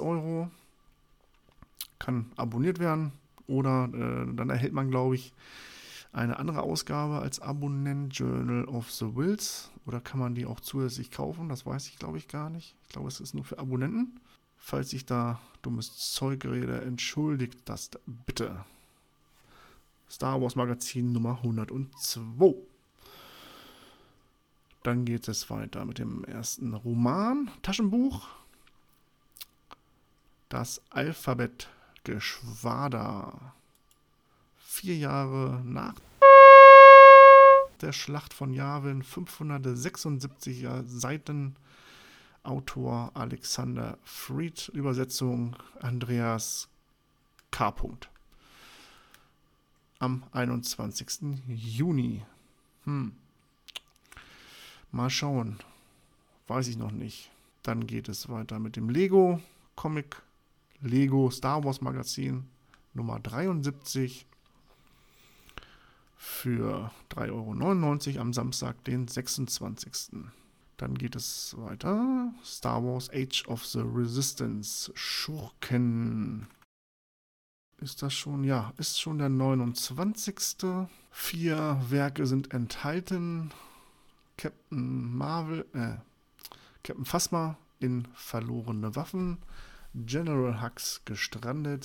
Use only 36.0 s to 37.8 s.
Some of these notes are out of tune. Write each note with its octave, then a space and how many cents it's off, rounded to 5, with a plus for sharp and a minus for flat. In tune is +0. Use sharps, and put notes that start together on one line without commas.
C#5 -35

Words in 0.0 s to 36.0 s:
Euro. Kann abonniert werden oder äh, dann erhält man, glaube ich, eine andere Ausgabe als Abonnent Journal of the Wills. Oder kann man die auch zusätzlich kaufen? Das weiß ich, glaube ich, gar nicht. Ich glaube, es ist nur für Abonnenten. Falls ich da dummes Zeug rede, entschuldigt das bitte. Star Wars Magazin Nummer 102. Dann geht es weiter mit dem ersten Roman, Taschenbuch. Das Alphabet-Geschwader. Vier Jahre nach